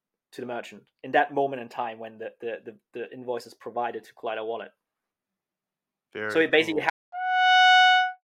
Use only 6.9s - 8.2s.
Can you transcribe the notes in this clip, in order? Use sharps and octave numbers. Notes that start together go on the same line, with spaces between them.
F#5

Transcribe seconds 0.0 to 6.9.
to the merchant in that moment in time when the, the, the, the invoice is provided to Kollider Wallet. Very so it basically cool.